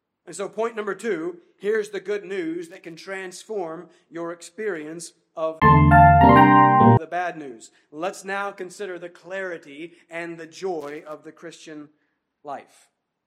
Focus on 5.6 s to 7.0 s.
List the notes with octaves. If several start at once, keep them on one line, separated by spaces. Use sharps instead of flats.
E2 D3 A3 A5 C6
F5 A5
C3 G3 A#3 D4 A#5
C6
G5 A#5
A#2 G3 A#3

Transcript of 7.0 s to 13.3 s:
the bad news. Let's now consider the clarity and the joy of the Christian life.